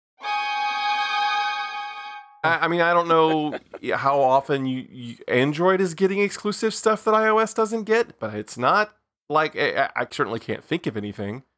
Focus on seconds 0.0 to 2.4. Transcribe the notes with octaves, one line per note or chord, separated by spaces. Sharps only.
G5 G#5 C#6 D#6 G6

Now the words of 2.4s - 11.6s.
I, I mean, I don't know how often you, you Android is getting exclusive stuff that iOS doesn't get, but it's not like I, I certainly can't think of anything.